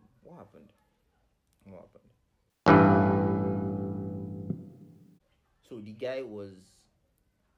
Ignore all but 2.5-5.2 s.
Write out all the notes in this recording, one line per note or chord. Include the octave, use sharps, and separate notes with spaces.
A1 G2 E3 B4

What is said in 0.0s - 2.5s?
what happened? What happened?